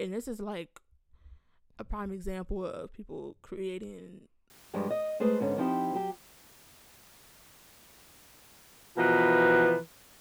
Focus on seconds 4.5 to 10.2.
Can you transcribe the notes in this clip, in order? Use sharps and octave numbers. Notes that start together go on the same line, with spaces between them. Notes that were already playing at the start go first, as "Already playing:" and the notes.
G2 F3 G3 G#3 G4
D#5
G#3 A3 G#4 B4 C5
G#2 D3 B3 C#4
F3 B3 C4 D#4 E4 G4
F#3 G4
B2 E3 F3 A#4 B4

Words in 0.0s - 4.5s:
And this is like a prime example of people creating